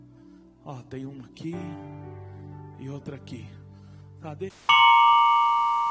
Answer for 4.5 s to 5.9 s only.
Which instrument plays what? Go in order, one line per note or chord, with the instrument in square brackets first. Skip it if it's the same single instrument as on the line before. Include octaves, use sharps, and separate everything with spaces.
[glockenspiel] A#5 C6 D6 C#7 F7 F#7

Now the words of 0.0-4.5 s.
Ó, tem uma aqui, e outra aqui. Tá, de,